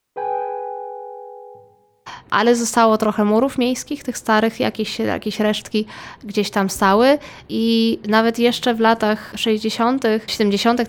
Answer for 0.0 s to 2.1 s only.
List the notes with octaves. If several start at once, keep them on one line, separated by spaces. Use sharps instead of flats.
G#4 B4 G5 G#5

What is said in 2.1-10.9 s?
Ale zostało trochę murów miejskich, tych starych, jakieś, jakieś resztki gdzieś tam stały i nawet jeszcze w latach 60., 70.